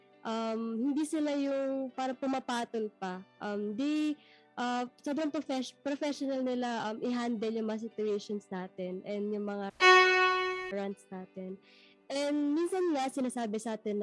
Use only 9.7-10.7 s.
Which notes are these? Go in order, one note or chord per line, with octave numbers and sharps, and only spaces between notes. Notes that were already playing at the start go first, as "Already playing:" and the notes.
F#4